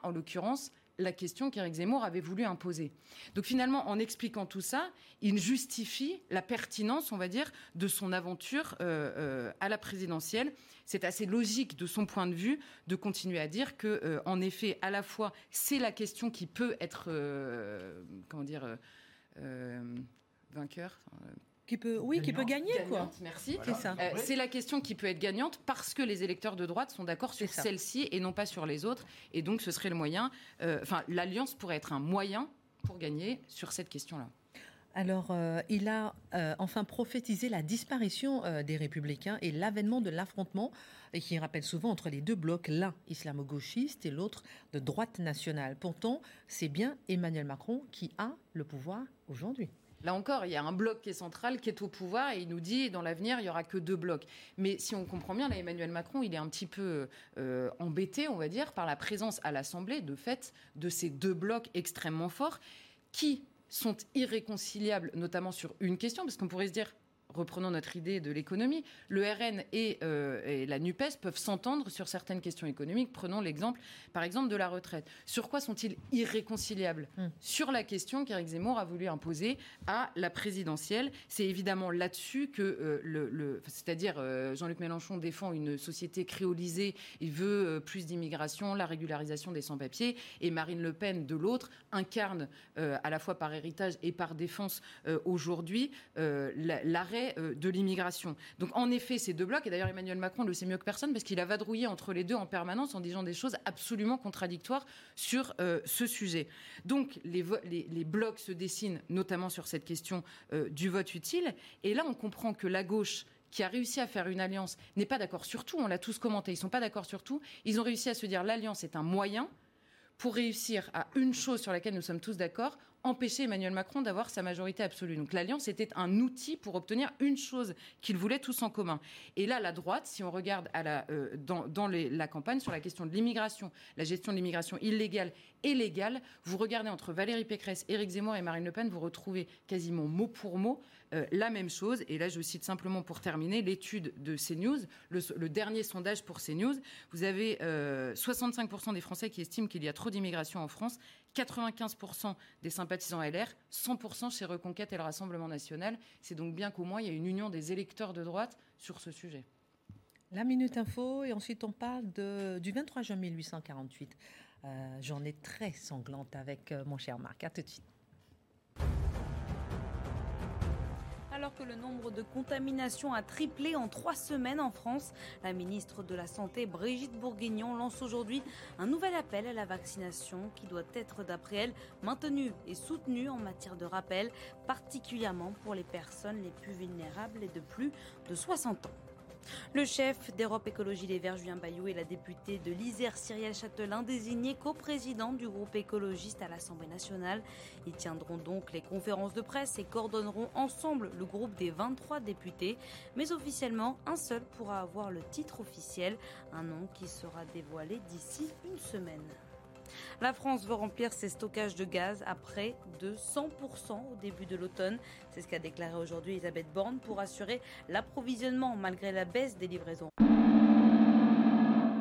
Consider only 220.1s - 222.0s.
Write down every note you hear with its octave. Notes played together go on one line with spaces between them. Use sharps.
A3 A#3 C#4 D4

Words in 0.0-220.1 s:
en l'occurrence la question qu'Éric Zemmour avait voulu imposer. Donc finalement, en expliquant tout ça, il justifie la pertinence, on va dire, de son aventure euh, euh, à la présidentielle. C'est assez logique de son point de vue de continuer à dire que, euh, en effet, à la fois, c'est la question qui peut être, comment dire, vainqueur qui peut, oui, qui peut gagner, quoi. Merci. C'est ça. Euh, c'est la question qui peut être gagnante parce que les électeurs de droite sont d'accord sur celle-ci et non pas sur les autres. Et donc, ce serait le moyen. Euh, enfin, l'alliance pourrait être un moyen pour gagner sur cette question-là. Alors, euh, il a euh, enfin prophétisé la disparition euh, des républicains et l'avènement de l'affrontement, qui rappelle souvent entre les deux blocs, l'un islamo-gauchiste et l'autre de droite nationale. Pourtant, c'est bien Emmanuel Macron qui a le pouvoir aujourd'hui. Là encore, il y a un bloc qui est central, qui est au pouvoir, et il nous dit dans l'avenir, il n'y aura que deux blocs. Mais si on comprend bien, là, Emmanuel Macron, il est un petit peu embêté, on va dire, par la présence à l'Assemblée, de fait, de ces deux blocs extrêmement forts, qui sont irréconciliables, notamment sur une question, parce qu'on pourrait se dire, reprenons notre idée de l'économie, le RN euh, et, la NUPES peuvent s'entendre sur certaines questions économiques. Prenons l'exemple, par exemple, de la retraite. Sur quoi sont-ils irréconciliables hmm. Sur la question qu'Éric Zemmour a voulu imposer à la présidentielle. C'est évidemment là-dessus que euh, le, c'est-à-dire euh, Jean-Luc Mélenchon défend une société créolisée, il veut plus d'immigration, la régularisation des sans-papiers, et Marine Le Pen, de l'autre, incarne à la fois par héritage et par défense aujourd'hui l'arrêt euh, de l'immigration. Donc en effet, ces deux blocs, et d'ailleurs Emmanuel Macron le sait mieux que personne parce qu'il a vadrouillé entre les deux en permanence en disant des choses absolument contradictoires sur euh, ce sujet. Donc les, blocs se dessinent notamment sur cette question euh, du vote utile. Et là, on comprend que la gauche qui a réussi à faire une alliance n'est pas d'accord sur tout, on l'a tous commenté, ils ne sont pas d'accord sur tout, ils ont réussi à se dire l'alliance est un moyen pour réussir à une chose sur laquelle nous sommes tous d'accord, empêcher Emmanuel Macron d'avoir sa majorité absolue. Donc l'alliance était un outil pour obtenir une chose qu'ils voulaient tous en commun. Et là, la droite, si on regarde euh, dans, la campagne sur la question de l'immigration, la gestion de l'immigration illégale et légale, vous regardez entre Valérie Pécresse, Éric Zemmour et Marine Le Pen, vous retrouvez quasiment mot pour mot euh, la même chose. Et là, je cite simplement pour terminer l'étude de CNews, le, le, dernier sondage pour CNews. Vous avez 65% euh, des Français qui estiment qu'il y a trop d'immigration en France, 95% des sympathisants LR, 100% chez Reconquête et le Rassemblement national. C'est donc bien qu'au moins il y a une union des électeurs de droite sur ce sujet. La Minute Info, et ensuite on parle du 23 juin 1848. Euh, Journée très sanglante avec euh, mon cher Marc. À tout de suite. Alors que le nombre de contaminations a triplé en trois semaines en France. La ministre de la Santé, Brigitte Bourguignon, lance aujourd'hui un nouvel appel à la vaccination qui doit être, d'après elle, maintenu et soutenu en matière de rappel, particulièrement pour les personnes les plus vulnérables et de plus de 60 ans. Le chef d'Europe Écologie Les Verts, Julien Bayou, et la députée de l'Isère, Cyrielle Châtelain, désignée coprésidente du groupe écologiste à l'Assemblée nationale. Ils tiendront donc les conférences de presse et coordonneront ensemble le groupe des 23 députés. Mais officiellement, un seul pourra avoir le titre officiel, un nom qui sera dévoilé d'ici une semaine. La France veut remplir ses stockages de gaz à près de 100% au début de l'automne. C'est ce qu'a déclaré aujourd'hui Elisabeth Borne pour assurer l'approvisionnement malgré la baisse des livraisons